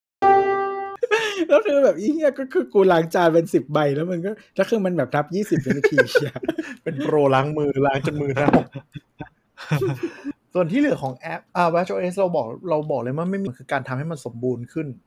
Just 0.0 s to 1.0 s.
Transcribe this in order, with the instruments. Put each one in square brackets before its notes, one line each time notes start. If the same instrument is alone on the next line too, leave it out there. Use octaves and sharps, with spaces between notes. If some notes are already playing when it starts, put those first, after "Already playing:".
[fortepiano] G4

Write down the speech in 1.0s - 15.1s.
แล้วคือแบบอีเหี้ยก็คือกูล้างจานเป็นสิบใบแล้วมันก็แล้วคือมันแบบนับยี่สิบวินาทีอะเป็นโปรล้างมือล้างจนมือเน่า ส่วนที่เหลือของแอปอ่า WatchOS เราบอกเราบอกเลยว่าไม่มีคือการทำให้มันสมบูรณ์ขึ้น